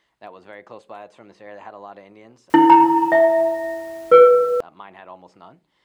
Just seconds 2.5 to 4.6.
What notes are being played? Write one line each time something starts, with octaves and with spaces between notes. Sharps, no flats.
E4
A#5
E5
B4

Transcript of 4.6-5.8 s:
Uh, mine had almost none.